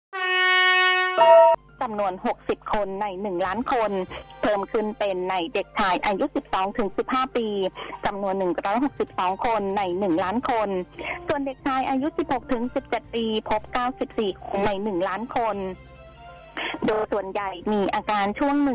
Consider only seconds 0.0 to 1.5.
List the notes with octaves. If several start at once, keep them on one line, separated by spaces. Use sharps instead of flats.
F#4
E5 A#5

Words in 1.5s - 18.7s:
จำนวน 60 คนใน 1 ล้านคน เพิ่มขึ้นเป็นในเด็กชายอายุ 12ถึง15 ปี จำนวน 162 คนใน 1 ล้านคน ส่วนเด็กชายอายุ 16ถึง17 ปี พบ 94คนใน 1 ล้านคน โดยส่วนใหญ่มีอาการช่วง